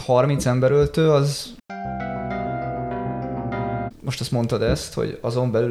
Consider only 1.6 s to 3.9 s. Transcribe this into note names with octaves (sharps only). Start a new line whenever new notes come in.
G3 F5 G5
C2
B3 E5 F#5
B2
G3 D#5 F5
C2
B3
B2
G3
C2
C4
A#2
G3 D#5 F5